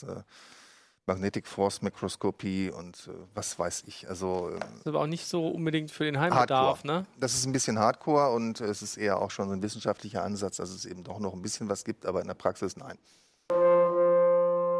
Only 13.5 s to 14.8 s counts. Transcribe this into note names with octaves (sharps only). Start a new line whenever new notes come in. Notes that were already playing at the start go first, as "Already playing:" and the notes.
Already playing: F3
F3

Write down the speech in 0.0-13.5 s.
Äh, Magnetic Force Mikroskopie und äh, was weiß ich. Also ähm, Das ist aber auch nicht so unbedingt für den Heimbedarf, Hardcore. ne? Das ist ein bisschen Hardcore und es ist eher auch schon so ein wissenschaftlicher Ansatz, dass es eben doch noch ein bisschen was gibt, aber in der Praxis nein.